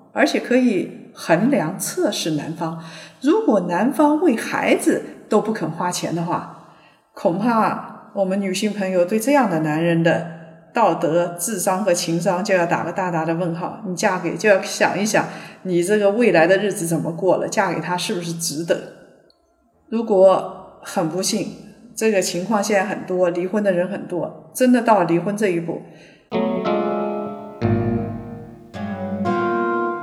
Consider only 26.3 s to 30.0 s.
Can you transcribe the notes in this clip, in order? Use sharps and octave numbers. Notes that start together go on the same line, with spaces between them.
F#3 A3 B3
G#3 D4 F4 E5
G#1 A#2
G2 F#3 G#3
D#3 A#3 B3 F4